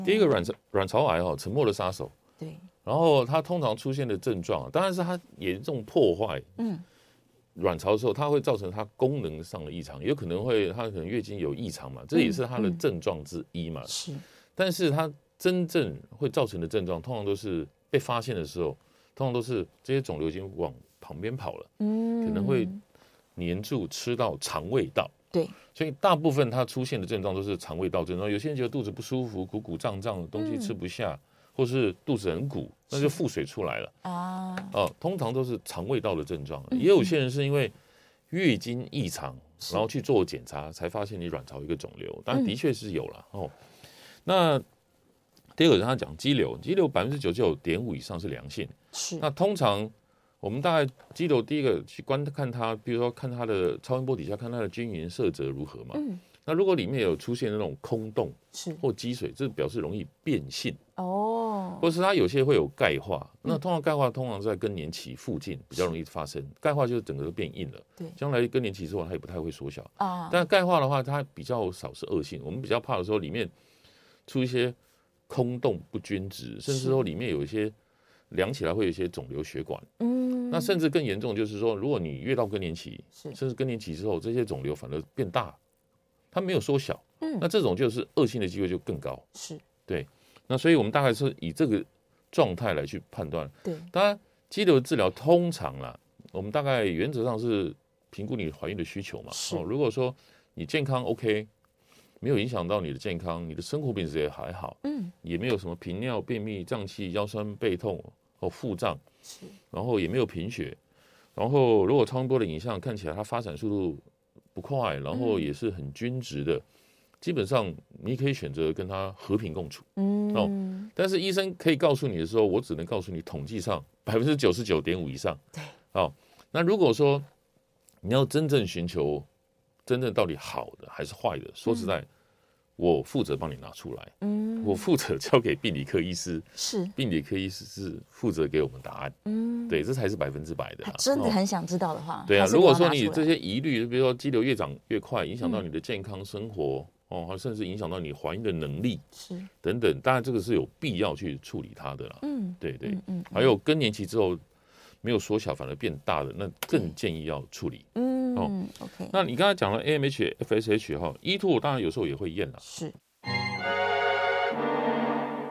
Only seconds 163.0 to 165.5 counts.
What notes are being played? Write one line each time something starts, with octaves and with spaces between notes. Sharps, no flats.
G2 B2 G#5 A#5 C6 C7
G#4 A#4 C#5 F5 F#5
D3 D#3 G3 A#3 B3 D4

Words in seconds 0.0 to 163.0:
第一个卵巢卵巢癌哈，沉默的杀手。对。然后它通常出现的症状，当然是它严重破坏。嗯。卵巢的时候，它会造成它功能上的异常，有可能会它可能月经有异常嘛，这也是它的症状之一嘛。是、嗯。但是它真正会造成的症状，通常都是被发现的时候，通常都是这些肿瘤已经往旁边跑了。嗯。可能会。黏住吃到肠胃道，对，所以大部分它出现的症状都是肠胃道症状。有些人觉得肚子不舒服，鼓鼓胀胀的东西吃不下，嗯、或是肚子很鼓，那就腹水出来了啊。哦，通常都是肠胃道的症状。也有些人是因为月经异常，然后去做检查才发现你卵巢一个肿瘤，但的确是有了哦。那第二个人他讲肌瘤，肌瘤百分之九十九点五以上是良性，是那通常。我们大概基头第一个去观看它，比如说看它的超音波底下看它的均匀色泽如何嘛。嗯。那如果里面有出现那种空洞是或积水，这表示容易变性哦。或是它有些会有钙化，那通常钙化通常在更年期附近比较容易发生。钙化就是整个都变硬了。对。将来更年期之后它也不太会缩小啊。但钙化的话，它比较少是恶性。我们比较怕的时候里面出一些空洞不均质，甚至说里面有一些量起来会有一些肿瘤血管。嗯。那甚至更严重，就是说，如果你越到更年期，甚至更年期之后，这些肿瘤反而变大，它没有缩小，嗯，那这种就是恶性的机会就更高，是对。那所以我们大概是以这个状态来去判断，对。当然，肌瘤治疗通常啦，我们大概原则上是评估你怀孕的需求嘛。哦，如果说 你健康 OK，没有影响到你的健康，你的生活品质也还好，嗯，也没有什么频尿、便秘、胀气、腰酸背痛或腹胀。是，然后也没有贫血，然后如果超声波的影像看起来它发展速度不快，然后也是很均值的，基本上你可以选择跟它和平共处。嗯，哦，但是医生可以告诉你的时候，我只能告诉你统计上百分之九十九点五以上。对，哦，那如果说你要真正寻求真正到底好的还是坏的，说实在。我负责帮你拿出来，嗯，我负责交给病理科医师，是。病理科医师是负责给我们答案，嗯，对，这才是百分之百的。真的很想知道的话，对啊，如果说你这些疑虑，比如说肌瘤越长越快，影响到你的健康生活，哦，甚至影响到你怀孕的能力，是。等等，当然这个是有必要去处理它的啦，嗯，对对，嗯，还有更年期之后没有缩小反而变大的，那更建议要处理，嗯。哦，OK，那你刚才讲了 AMH、FSH 哈，E2 当然有时候也会验了，是。